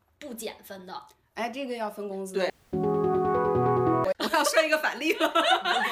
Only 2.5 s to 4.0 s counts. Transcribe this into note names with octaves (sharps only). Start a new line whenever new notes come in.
E3 G#3 C#4 F#4
G#4
G#4
F#4
F#4
G#4
B4
G#4
B2 B3 F#4
G#4
F#4
E4